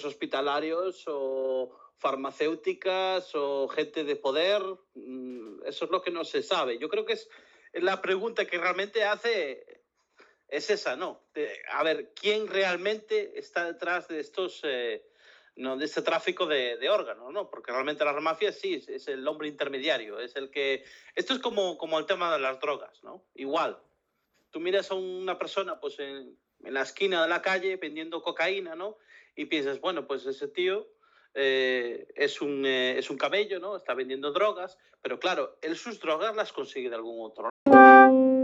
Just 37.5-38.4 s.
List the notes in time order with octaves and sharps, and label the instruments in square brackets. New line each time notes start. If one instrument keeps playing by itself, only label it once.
[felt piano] C#4
[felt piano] C4 [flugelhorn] G4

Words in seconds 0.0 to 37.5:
hospitalarios o farmacéuticas o gente de poder, mm, eso es lo que no se sabe. Yo creo que es la pregunta que realmente hace es esa, ¿no? A ver, ¿quién realmente está detrás de estos... Eh, no, de ese tráfico de, de, órganos, ¿no? Porque realmente las mafias sí, es, el hombre intermediario, es el que... Esto es como, como el tema de las drogas, ¿no? Igual, tú miras a una persona pues en, en la esquina de la calle vendiendo cocaína, ¿no? Y piensas, bueno, pues ese tío eh, es, un, eh, es un cabello, ¿no? Está vendiendo drogas, pero claro, él sus drogas las consigue de algún otro